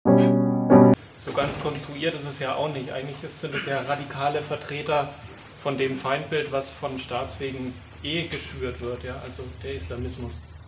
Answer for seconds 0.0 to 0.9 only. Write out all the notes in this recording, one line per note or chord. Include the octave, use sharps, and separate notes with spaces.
B2 G3 C#4
B2 G3 C#4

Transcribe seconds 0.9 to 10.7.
So ganz konstruiert ist es ja auch nicht. Eigentlich sind es ja radikale Vertreter von dem Feindbild, was von Staatswegen eh geschürt wird, ja, also der Islamismus.